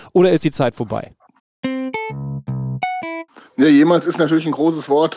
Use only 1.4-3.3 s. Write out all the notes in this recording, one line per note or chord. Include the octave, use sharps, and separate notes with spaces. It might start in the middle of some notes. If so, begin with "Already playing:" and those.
C4
A4
C#2
C2
F#5
E4